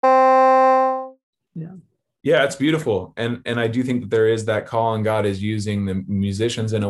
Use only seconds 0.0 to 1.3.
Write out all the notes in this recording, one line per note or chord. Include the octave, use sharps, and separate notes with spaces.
C4